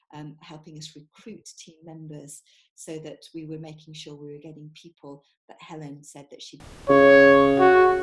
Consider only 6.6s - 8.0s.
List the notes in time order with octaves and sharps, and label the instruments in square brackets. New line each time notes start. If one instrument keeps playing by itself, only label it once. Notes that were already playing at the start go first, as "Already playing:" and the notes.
[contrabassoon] C#3 [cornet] C#5
[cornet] F#4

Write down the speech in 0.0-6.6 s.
um, helping us recruit team members so that we were making sure we were getting people that Helen said that she'd